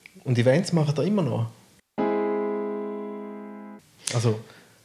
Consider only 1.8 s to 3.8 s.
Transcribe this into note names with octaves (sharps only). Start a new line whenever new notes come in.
G#3 C4 E4 G#4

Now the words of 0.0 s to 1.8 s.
Und Events machen ihr immer noch?